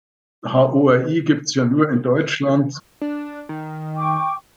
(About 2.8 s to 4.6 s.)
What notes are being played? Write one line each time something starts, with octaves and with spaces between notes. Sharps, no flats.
D4
D#3
G5 C#6 D6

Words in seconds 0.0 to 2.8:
HOAI gibt es ja nur in Deutschland